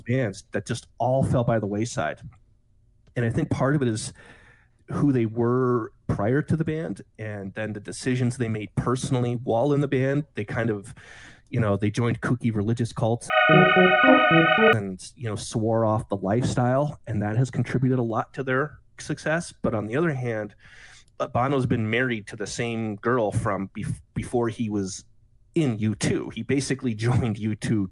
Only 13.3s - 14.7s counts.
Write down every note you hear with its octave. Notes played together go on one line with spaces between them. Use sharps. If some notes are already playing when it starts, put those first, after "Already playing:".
Already playing: D#5 F#5
D#3 F#3
F#3
C4 D#4
E3
A3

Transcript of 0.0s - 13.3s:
bands that just all fell by the wayside. And I think part of it is who they were prior to the band, and then the decisions they made personally while in the band. They kind of you know they joined kooky religious cults